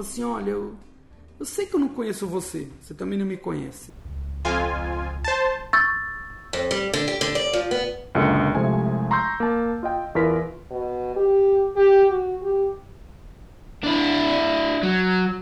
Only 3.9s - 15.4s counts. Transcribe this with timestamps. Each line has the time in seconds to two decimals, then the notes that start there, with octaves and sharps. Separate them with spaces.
4.05 C#2
4.45 F2 F4 G#5
5.24 C5 A5
5.73 C#6 E6 G6 A6
6.53 F2
6.71 G3
6.93 D3
7.08 G4
7.21 D3
7.35 D5
7.53 F3
7.71 B3
8.15 C#2 F#2 A#2 D3 G#4 C#7
8.55 C2 C3 F3 G#3 A3 G#5
9.11 A#5 C6 C#6 E6 G6
9.40 A#3 A5
9.83 F4 D#5 G5
10.15 E2 E3 F4 A#4 B4 B6
10.71 B2
11.16 G4
11.76 G4
12.11 F#4
12.42 G4
13.84 D4 E4
14.83 F#3